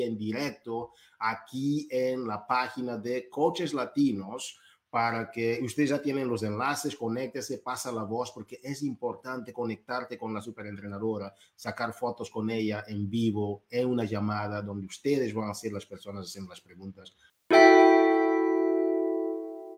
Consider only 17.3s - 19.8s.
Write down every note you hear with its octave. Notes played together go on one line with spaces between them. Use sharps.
E4 F#4 A4 E5 G5 B6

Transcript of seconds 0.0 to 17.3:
en directo aquí en la página de Coaches Latinos para que ustedes ya tienen los enlaces, conéctese, pasa la voz, porque es importante conectarte con la superentrenadora, sacar fotos con ella en vivo, en una llamada donde ustedes van a ser las personas haciendo las preguntas